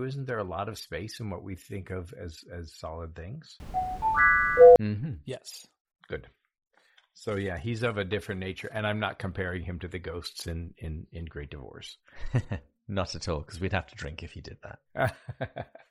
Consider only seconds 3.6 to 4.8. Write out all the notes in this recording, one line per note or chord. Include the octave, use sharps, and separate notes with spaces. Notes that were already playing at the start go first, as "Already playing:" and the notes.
F#5
A5
D6 E6 F#6 G#6 B6
B4 F5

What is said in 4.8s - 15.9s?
Hmm Yes. good. So yeah he's of a different nature and I'm not comparing him to the ghosts in in in Great Divorce. Not at all, because we'd have to drink if he did that.